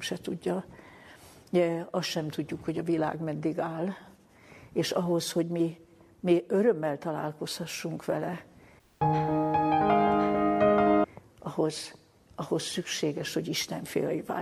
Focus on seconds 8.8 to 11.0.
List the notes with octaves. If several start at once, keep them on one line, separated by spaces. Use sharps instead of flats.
D#3 G#5
D#4
D#4 G#5
G5
G#3
F5
D#4
D#4
G#3 D#5
F5
D#4